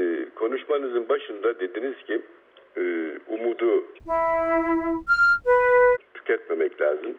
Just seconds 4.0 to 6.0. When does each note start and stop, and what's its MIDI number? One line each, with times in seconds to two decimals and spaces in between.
4.07 4.97 64
5.09 5.33 89
5.45 5.94 71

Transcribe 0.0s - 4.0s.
konuşmanızın başında dediniz ki e, umudu